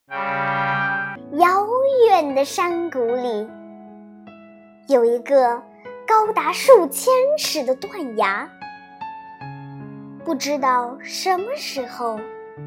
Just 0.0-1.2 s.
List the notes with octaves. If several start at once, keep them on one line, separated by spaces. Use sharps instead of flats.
C#3 G3 G5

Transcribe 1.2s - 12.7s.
遥远的山谷里，有一个高达数千尺的断崖。不知道什么时候，